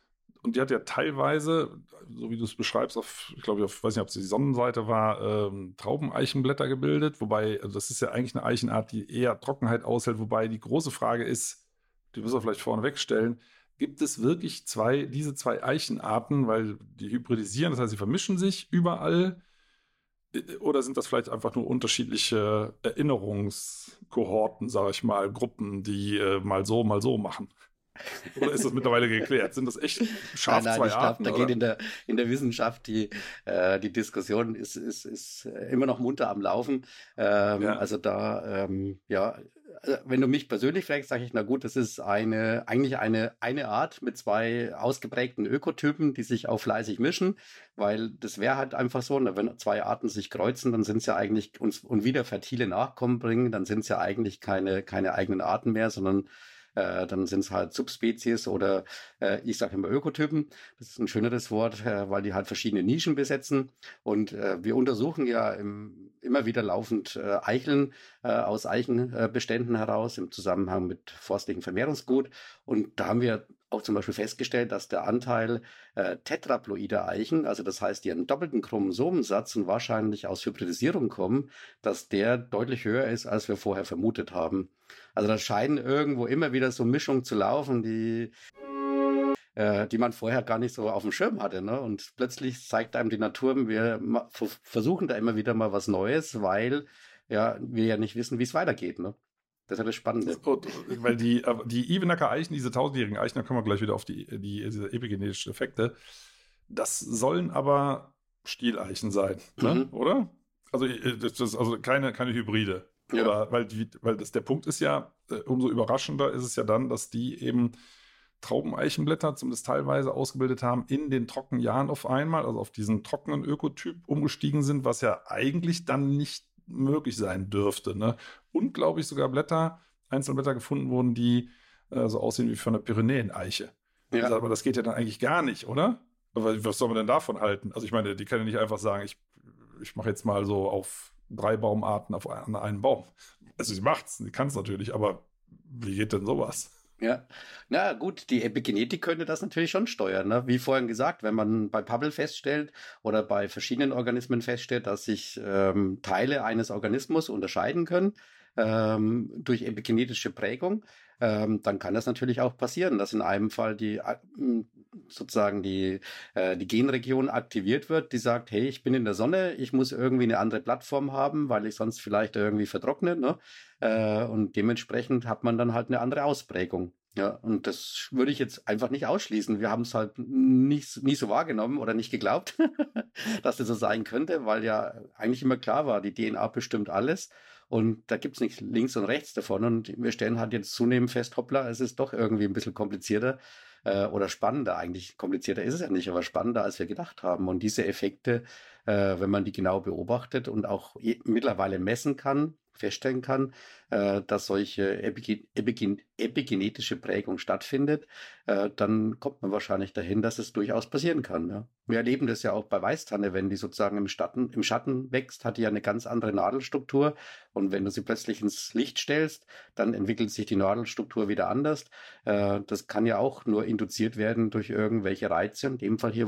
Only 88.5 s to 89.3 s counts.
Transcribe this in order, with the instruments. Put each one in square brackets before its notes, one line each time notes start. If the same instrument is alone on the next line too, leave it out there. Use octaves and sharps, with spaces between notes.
[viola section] C#4 G#4 C#5